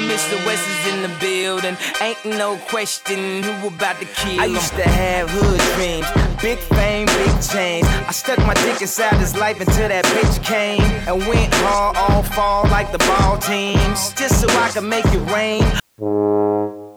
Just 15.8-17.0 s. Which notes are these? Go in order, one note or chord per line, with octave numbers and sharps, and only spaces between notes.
G#2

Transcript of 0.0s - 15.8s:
Mr. West is in the building. Ain't no question who about to kill I used to have hood dreams. Big fame, big chains. I stuck my dick inside his life until that bitch came. And went hard all fall like the ball teams. Just so I could make it rain